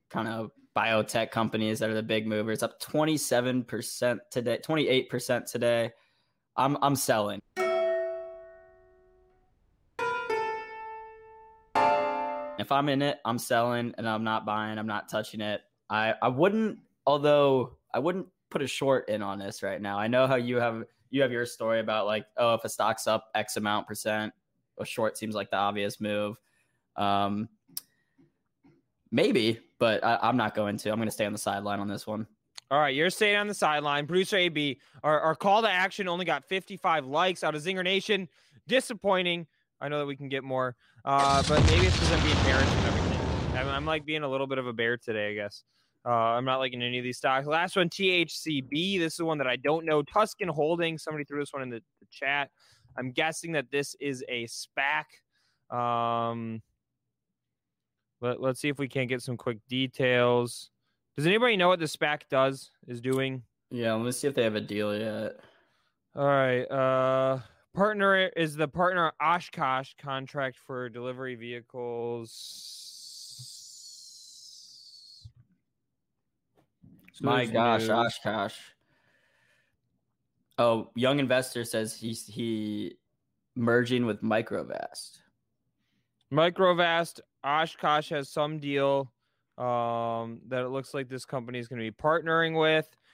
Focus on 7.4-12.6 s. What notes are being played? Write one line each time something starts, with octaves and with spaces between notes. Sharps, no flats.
F#4 E5
A#4 B4
A4
C4 D4 G#4 F5 A5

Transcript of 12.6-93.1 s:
If I'm in it, I'm selling and I'm not buying, I'm not touching it. I I wouldn't although I wouldn't put a short in on this right now. I know how you have you have your story about like, oh, if a stock's up X amount percent, a short seems like the obvious move. Um, maybe, but I, am not going to. I'm going to stay on the sideline on this one. All right, you're staying on the sideline. Producer AB, our, our call to action only got 55 likes out of Zinger Nation. Disappointing. I know that we can get more, uh, but maybe it's because I'm being bearish and everything. I'm, I'm, like being a little bit of a bear today, I guess. Uh, I'm not liking any of these stocks. Last one, THCB. This is one that I don't know. Tuscan Holding. Somebody threw this one in the, the chat. I'm guessing that this is a SPAC. Um, let, let's see if we can't get some quick details. Does anybody know what the SPAC does is doing? Yeah, let me see if they have a deal yet. All right. Uh partner is the partner Oshkosh contract for delivery vehicles. So My gosh, news. Oshkosh. Oh, young investor says he's he merging with Microvast. Microvast Oshkosh has some deal um, that it looks like this company is going to be partnering with.